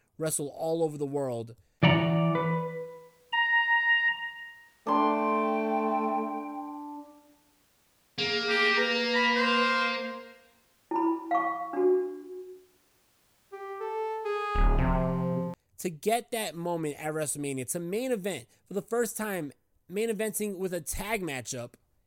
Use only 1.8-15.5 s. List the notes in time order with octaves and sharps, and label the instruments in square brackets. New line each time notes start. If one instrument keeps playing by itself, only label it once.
[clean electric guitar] E3 D5 F#5 A#5
B4
[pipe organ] A#5
[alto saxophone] A3 [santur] D4 C6 [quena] G5
[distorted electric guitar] A#3 [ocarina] G#4
[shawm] G4 [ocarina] G#4
[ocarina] B4 [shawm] A#5
[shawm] B5
C5
[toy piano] E4 B5
F5 C#6
D4 F#4
[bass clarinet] G4
A4
G#4
[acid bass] D1
[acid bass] C3 [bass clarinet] F3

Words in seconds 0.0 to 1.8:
wrestle all over the world